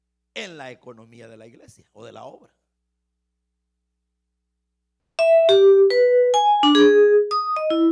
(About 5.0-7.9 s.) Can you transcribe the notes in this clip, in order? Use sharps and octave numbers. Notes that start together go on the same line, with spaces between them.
E5
G4
B4
G#5
D4
G#4
D#6
D#5
E4